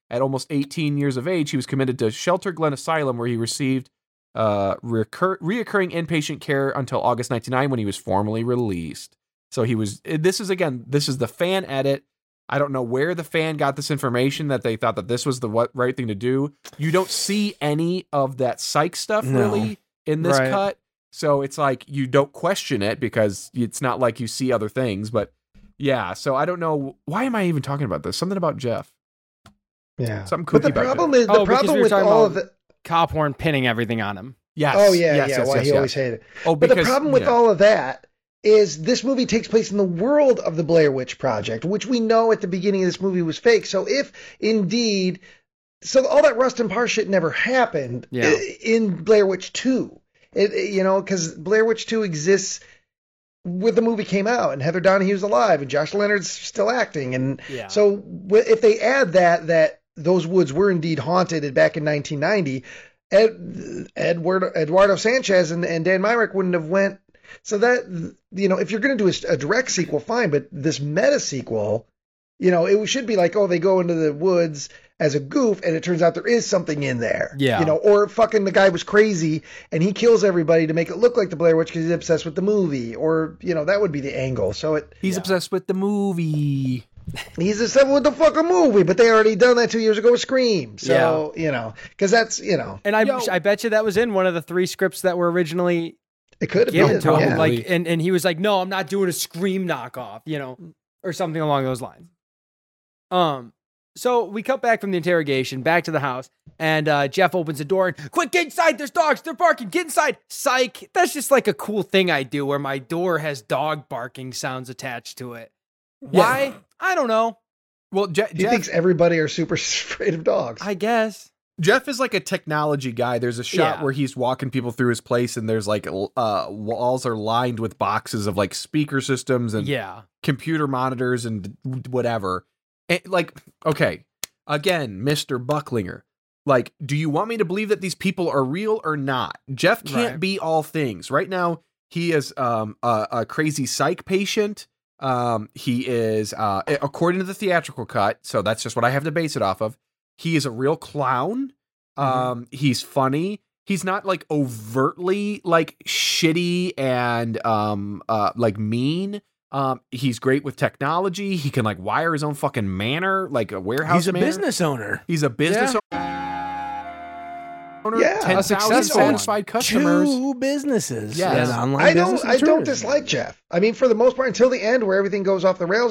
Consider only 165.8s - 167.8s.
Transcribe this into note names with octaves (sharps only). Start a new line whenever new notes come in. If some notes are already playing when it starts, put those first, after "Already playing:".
D#2 C#3 F3 G#5
F5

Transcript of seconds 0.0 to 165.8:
At almost 18 years of age, he was committed to Shelter Glen Asylum, where he received uh, recur- reoccurring inpatient care until August 99, when he was formally released. So he was. This is again. This is the fan edit. I don't know where the fan got this information that they thought that this was the what right thing to do. You don't see any of that psych stuff No. really in this Right. cut. So it's like you don't question it because it's not like you see other things, but yeah, so I don't know why am I even talking about this? Something about Jeff. Yeah. Something But the about problem Jeff. is the Oh, problem we with all about- of the Cop horn pinning everything on him. Yes. Oh yeah, yes, yeah. yes, why yes, he yes. always hated. it. Oh, But the problem with yeah. all of that is this movie takes place in the world of the Blair Witch Project, which we know at the beginning of this movie was fake. So if indeed, so all that Rustin Parr shit never happened Yeah. Eh, in Blair Witch 2. It, it- you know, because Blair Witch 2 exists when the movie came out and Heather Donahue's alive and Josh Leonard's still acting. And Yeah. so w- if they add that, that those woods were indeed haunted back in 1990, Ed, Edward, Eduardo Sanchez and, and Dan Myrick wouldn't have went. So that, you know, if you're going to do a, a direct sequel, fine, but this meta sequel, you know, it should be like, oh, they go into the woods as a goof and it turns out there is something in there. Yeah. You know, or fucking the guy was crazy and he kills everybody to make it look like the Blair Witch because he's obsessed with the movie. Or, you know, that would be the angle. So it, He's obsessed with the movie. He's a seven with the fucking movie, but they already done that two years ago with Scream. So you know, because that's you know, And I, Yo. I bet you that was in one of the three scripts that were originally it could have given been. to him. yeah. Like, and, and he was like, "No, I'm not doing a scream knockoff," you know, or something along those lines. Um. So we cut back from the interrogation, back to the house, and uh, Jeff opens the door and, "Quick, get inside! There's dogs! They're barking! Get inside!" Psych! That's just like a cool thing I do, where my door has dog barking sounds attached to it. Why? I don't know. Well, Je- he Jeff, thinks everybody are super afraid of dogs. I guess. Jeff is like a technology guy. There's a shot Yeah. where he's walking people through his place, and there's like uh, walls are lined with boxes of like speaker systems and Yeah. computer monitors and whatever. And, like, okay, again, Mister Bucklinger. Like, do you want me to believe that these people are real or not? Jeff can't Right. be all things. Right now, he is um, a, a crazy psych patient. Um, he is, uh, according to the theatrical cut, so that's just what I have to base it off of. He is a real clown. Um, he's funny. He's not like overtly like shitty and um uh like mean. Um, he's great with technology. He can like wire his own fucking manor, like a warehouse. He's a manor. business owner. He's a business Yeah.